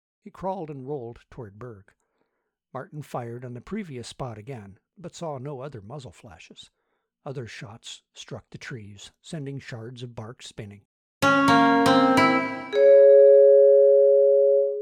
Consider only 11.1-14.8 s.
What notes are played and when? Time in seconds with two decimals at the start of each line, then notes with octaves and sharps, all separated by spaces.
11.22 C#4
11.48 A#3
11.86 C4
12.17 E4
12.73 G#4 C#5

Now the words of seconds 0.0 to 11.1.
He crawled and rolled toward Berg. Martin fired on the previous spot again, but saw no other muzzle flashes. Other shots struck the trees, sending shards of bark spinning.